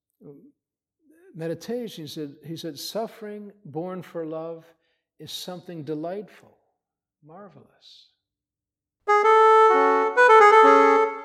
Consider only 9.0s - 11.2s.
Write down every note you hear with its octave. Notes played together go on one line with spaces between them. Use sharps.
G#4
A4
C#4 F#4
B4
A4
G#4
A4
C#4 G#4